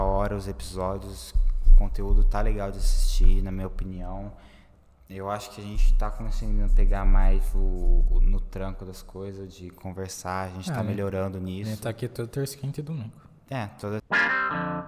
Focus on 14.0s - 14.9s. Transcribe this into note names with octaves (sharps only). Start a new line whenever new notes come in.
G3 A#3 C#4 D4 F4
G3 C4
F2 D3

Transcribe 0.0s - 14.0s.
hora os episódios. O conteúdo tá legal de assistir, na minha opinião. Eu acho que a gente tá conseguindo pegar mais o, o- no tranco das coisas, de conversar, a gente Ah, tá né? melhorando A nisso. gente tá aqui todo terça, quinta e domingo. É, toda